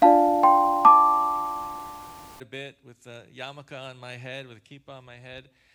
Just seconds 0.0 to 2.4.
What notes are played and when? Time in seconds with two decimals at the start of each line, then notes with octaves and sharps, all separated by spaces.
0.02 D4 F4 D5 F5 A5
0.43 G5 C6
0.85 A5 D6